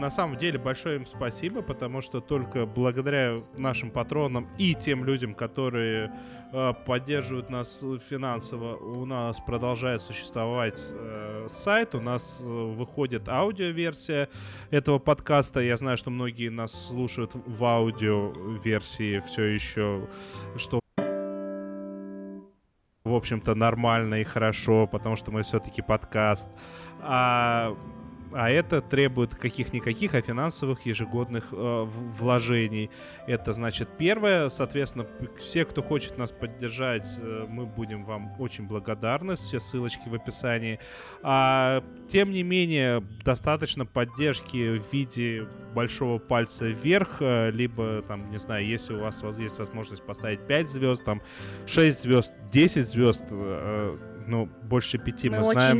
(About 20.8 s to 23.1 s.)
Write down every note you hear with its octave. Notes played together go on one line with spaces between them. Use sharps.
G3 D4 E4 G4 D5 E5